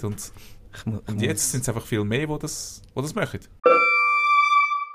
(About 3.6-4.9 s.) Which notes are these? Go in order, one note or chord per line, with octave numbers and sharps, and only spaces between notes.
B4 D6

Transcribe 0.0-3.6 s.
Und, und jetzt sind es einfach viel mehr, die das, die das machen.